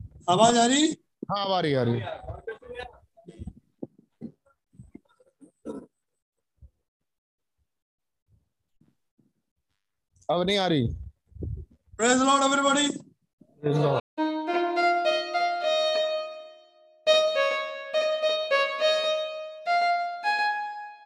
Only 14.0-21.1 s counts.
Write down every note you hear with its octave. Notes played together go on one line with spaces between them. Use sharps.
D#4
F4
F5
D#5
F5
D#5
D#5
C#5
D#5
D#5
C#5
D#5
F5
G#5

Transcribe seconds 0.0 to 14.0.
आवाज़ आ रही? हाँ अब आ रही। आ रही। अब नहीं आ रही प्रेज लॉर्ड एवरीबॉडी